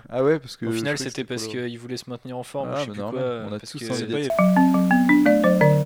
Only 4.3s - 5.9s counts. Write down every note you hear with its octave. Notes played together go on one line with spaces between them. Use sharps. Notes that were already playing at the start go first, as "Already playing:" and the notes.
Already playing: E5
F#3
C4
F#3
B3
D4
A3 D5
F#3 C5
D3 D5